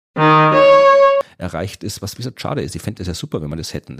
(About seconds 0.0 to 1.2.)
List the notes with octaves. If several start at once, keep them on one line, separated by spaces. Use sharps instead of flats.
D#3
C#5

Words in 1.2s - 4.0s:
erreicht ist, was wie gesagt schade ist. Ich fände es ja super, wenn wir das hätten.